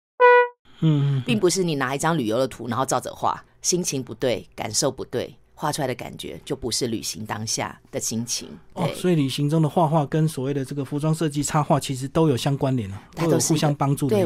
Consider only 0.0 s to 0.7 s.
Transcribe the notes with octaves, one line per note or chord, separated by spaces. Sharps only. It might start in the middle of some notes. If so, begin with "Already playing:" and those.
B4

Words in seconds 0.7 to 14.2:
嗯嗯，并不是你拿一张旅游的图，然后照着画，心情不对，感受不对，画出来的感觉就不是旅行当下的心情。哦，，所以旅行中的画画跟所谓的这个服装设计插画其实都有相关联了，它都是互相帮助的对。